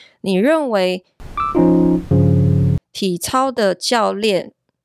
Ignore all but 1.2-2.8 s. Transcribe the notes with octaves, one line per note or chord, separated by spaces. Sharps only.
D6 E6
F3 C#4 D#4 F4
G2 C#3 F3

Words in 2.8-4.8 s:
体操的教练